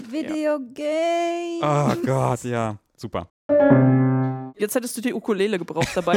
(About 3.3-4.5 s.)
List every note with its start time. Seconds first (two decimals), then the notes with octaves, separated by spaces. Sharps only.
3.49 D4
3.60 C#4
3.70 C3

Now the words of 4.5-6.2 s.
Jetzt hättest du die Ukulele gebraucht dabei.